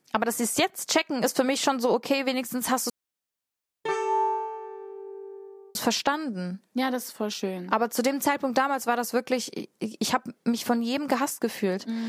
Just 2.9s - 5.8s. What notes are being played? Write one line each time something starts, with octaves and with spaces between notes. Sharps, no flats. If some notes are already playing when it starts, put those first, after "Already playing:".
G4 A4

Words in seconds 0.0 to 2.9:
Aber dass sie es jetzt checken, ist für mich schon so, okay, wenigstens hast du